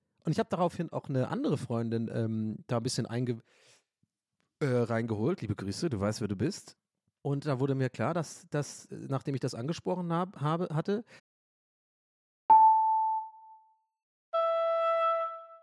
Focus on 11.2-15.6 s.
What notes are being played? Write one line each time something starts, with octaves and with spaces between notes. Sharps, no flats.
A5
E5